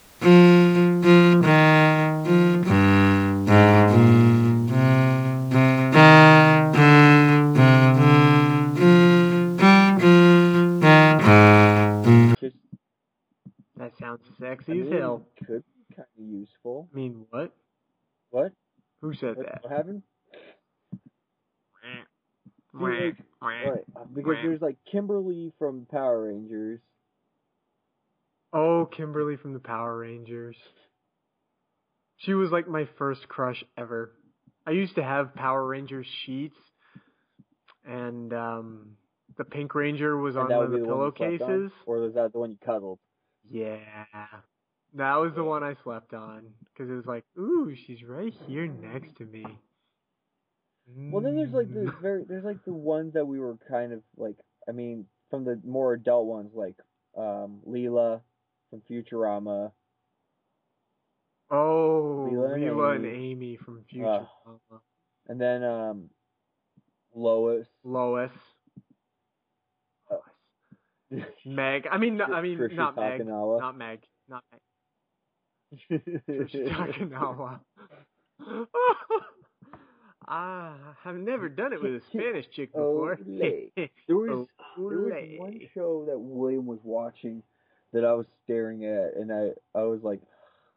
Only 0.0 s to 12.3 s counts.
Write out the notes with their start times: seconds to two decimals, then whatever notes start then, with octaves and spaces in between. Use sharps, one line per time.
0.22 F3
1.04 F3
1.44 D#3
2.26 F3
2.66 G2
3.48 G#2
3.89 A#2
4.70 C3
5.52 C3
5.93 D#3
6.75 D3
7.56 C3
7.97 D3
8.78 F3
9.60 G3
10.00 F3
10.82 D#3
11.22 G#2
12.04 A#2